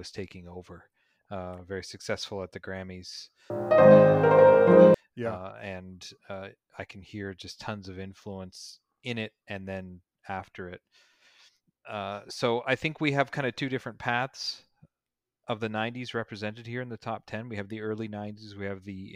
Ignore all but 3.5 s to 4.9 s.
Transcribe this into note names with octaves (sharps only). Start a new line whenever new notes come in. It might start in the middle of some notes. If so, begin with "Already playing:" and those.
Already playing: A#1 G#2
D#5
G#1 G#2 G#3 C4 C5
A#4
C5
A#4
F2 F3 G#3 D#4 C5